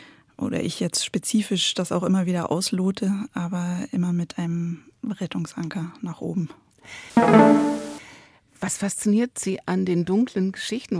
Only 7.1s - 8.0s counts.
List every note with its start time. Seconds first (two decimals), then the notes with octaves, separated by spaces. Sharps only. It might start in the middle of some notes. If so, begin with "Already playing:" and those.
7.17 A#3
7.22 E3
7.28 G#4
7.33 A3
7.39 D4